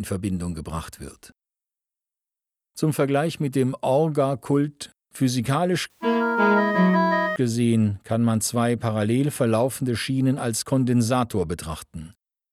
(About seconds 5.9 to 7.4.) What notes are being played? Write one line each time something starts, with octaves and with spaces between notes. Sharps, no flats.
A#3 E4
A#4
G#3 E4
D#5
F#3 E4
E4
D#5